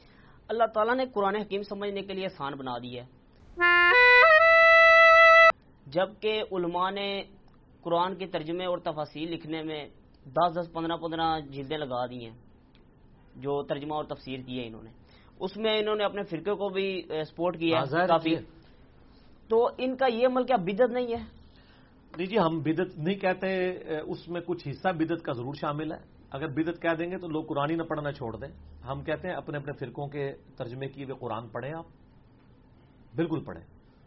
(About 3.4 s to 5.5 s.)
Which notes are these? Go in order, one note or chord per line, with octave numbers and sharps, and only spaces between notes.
F4
B4
E5
D#5
E5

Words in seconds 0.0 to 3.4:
اللہ تعالیٰ نے قرآن حکیم سمجھنے کے لیے آسان بنا دی ہے۔